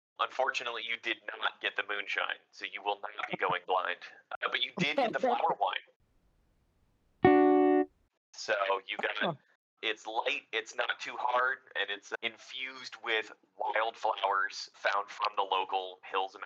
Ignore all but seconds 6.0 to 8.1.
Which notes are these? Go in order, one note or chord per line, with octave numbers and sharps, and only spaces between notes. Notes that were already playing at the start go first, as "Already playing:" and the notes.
D4 F#4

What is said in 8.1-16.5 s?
so you got. it. It's light. It's not too hard, and it's infused with wildflowers found from the local hills and